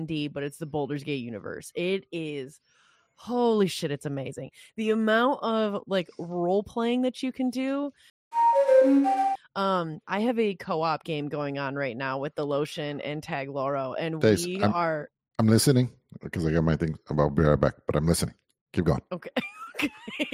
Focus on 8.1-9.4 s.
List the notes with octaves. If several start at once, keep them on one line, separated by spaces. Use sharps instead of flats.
A#5
C#5
C5
C#4
G5
G5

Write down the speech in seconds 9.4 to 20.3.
um i have a co-op game going on right now with the lotion and tag loro and Dace, we I'm- are I'm listening because I got my thing. I'll be right back, but I'm listening. Keep going. Okay. Okay.